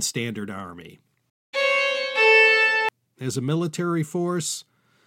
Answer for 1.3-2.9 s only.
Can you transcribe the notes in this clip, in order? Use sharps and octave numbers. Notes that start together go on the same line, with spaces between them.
C5 C#5
A4 A5